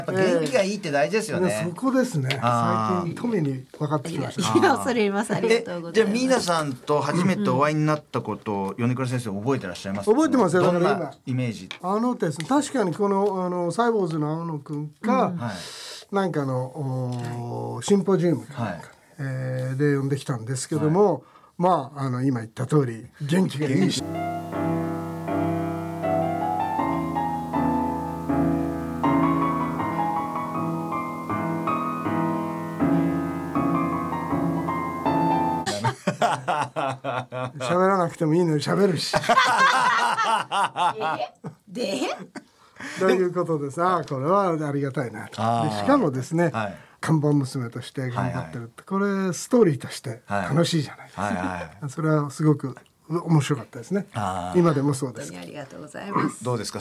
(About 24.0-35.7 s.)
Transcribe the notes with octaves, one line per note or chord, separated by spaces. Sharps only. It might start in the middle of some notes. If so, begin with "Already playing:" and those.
Already playing: G2 E3 E5
F5
G2 E3
G2 E3
G2 E3 E5 F#5
F5 G5
F#5 G#5
G5 A5
E2 C#3 E3 A#5 C6
G#5 A#5
E2 C#3 E3 A5 B5
E2 C#3 E3
E2 C#3 E3 A#5 C6
B5 C#6
B5 C#6
B5 C#6
G#2 E3 A#5 C6
G#5 A#5
B5 C#6
B5 C#6
G#2 E3 C#6 D#6
C6 D6
G#2 E3 C6 D6
C#6 D#6
G#2 E3
F2 C#3 E3
F2 C#3 E3 C#6 D#6
C6 D6
B5 C#6
A#5 C6
F2 C#3 E3 B5 C#6
B5
A#5 C6
F2 C#3 E3 A5 B5
G5 A5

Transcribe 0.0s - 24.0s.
やっぱ元気がいいって大事ですよいですか。ねねそ。こですね。最近富に分かってきました。いや恐れ入りますありがえとうござじゃあいます。ミーナさんと初めてお会いになったことを米倉先生覚えてらっしゃいます覚えてますよどんなイメージ？あのですね、確かにこのあのサイボーズの青野くんか、はい。なんかのおシンポジウムか、はいえーで呼んできたんですけども、まああの今言った通り元気がいいし。